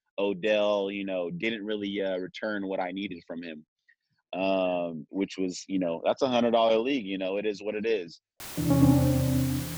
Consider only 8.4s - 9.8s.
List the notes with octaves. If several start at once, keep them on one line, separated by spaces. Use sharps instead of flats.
E2 C3 E3 D4
C#4
C4 D4